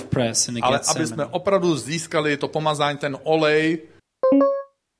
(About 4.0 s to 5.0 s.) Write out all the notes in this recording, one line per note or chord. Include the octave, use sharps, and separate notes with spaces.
C5
C#4
C#5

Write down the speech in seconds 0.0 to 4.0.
press in the Ale aby jsme opravdu získali to pomazání, ten olej,